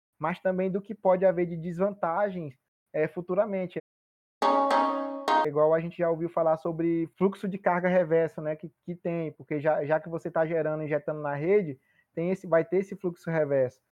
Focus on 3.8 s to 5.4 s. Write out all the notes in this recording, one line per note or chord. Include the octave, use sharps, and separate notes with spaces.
C#4 D#4
C#4 D#4
D#4 F4